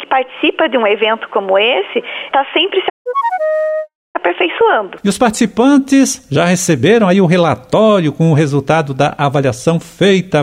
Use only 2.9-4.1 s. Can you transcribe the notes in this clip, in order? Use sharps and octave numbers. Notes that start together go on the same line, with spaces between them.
B4
C#6
A#5
F#5
D#5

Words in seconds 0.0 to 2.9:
que participa de um evento como esse está sempre se